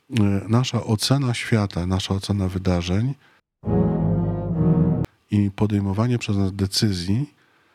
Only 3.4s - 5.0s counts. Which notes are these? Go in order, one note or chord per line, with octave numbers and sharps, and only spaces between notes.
A1 E2 F#3 G#3
G#1 F3
F1 E2 B2 D#3 E3 F#3